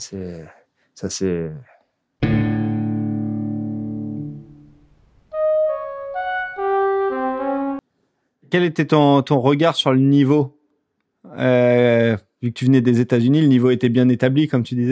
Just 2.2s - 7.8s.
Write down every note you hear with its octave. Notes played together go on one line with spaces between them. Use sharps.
A2 D3
D#5
C#5
F#5
G4
C4
C#4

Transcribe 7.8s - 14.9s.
Quel était ton, ton regard sur le niveau? Euh, Vu que tu venais des États-Unis, le niveau était bien établi, comme tu disais.